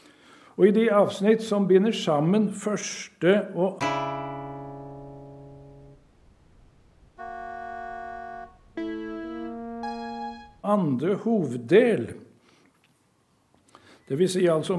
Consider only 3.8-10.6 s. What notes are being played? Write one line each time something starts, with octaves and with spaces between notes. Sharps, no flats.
C#3 D4 E4
A#3 F#4
A3 E4
A#3
G#5